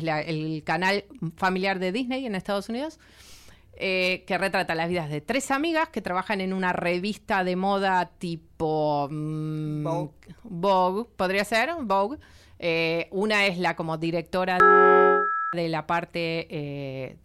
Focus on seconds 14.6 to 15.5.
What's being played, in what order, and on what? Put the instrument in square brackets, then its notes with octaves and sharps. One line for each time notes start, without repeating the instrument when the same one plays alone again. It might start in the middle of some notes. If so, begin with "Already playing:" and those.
Already playing: [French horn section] F#3 C#4 G#4 [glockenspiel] E6 G#6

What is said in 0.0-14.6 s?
el canal familiar de Disney en Estados Unidos. Eh, que retrata las vidas de tres amigas que trabajan en una revista de moda tipo mm, Vogue. Vogue, podría ser Vogue, eh, una es la como directora